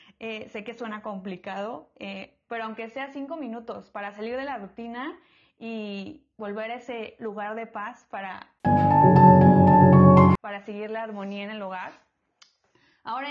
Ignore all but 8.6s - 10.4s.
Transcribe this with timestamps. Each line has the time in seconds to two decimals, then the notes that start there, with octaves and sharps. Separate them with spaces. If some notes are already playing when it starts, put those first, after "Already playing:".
8.65 G1 G#5
8.91 A5
9.03 F#2 C#3 F#3
9.16 A5
9.41 G1 G#5
9.67 A5
9.79 F#2 C#3 F#3
9.93 C#6
10.17 C6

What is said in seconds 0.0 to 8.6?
Eh, sé que suena complicado, eh, pero aunque sea cinco minutos para salir de la rutina y volver a ese lugar de paz para,